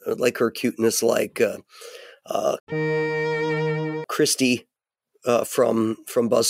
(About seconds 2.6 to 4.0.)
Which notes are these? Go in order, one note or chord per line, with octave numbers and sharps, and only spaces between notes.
D#3 A#4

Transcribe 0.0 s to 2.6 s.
uh, like her cuteness, like uh, uh,